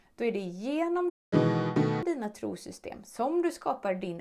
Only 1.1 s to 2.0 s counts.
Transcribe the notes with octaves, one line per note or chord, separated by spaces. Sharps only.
B2 D#3 E3 G#3
B2 D#3 A3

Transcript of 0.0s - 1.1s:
Då är det genom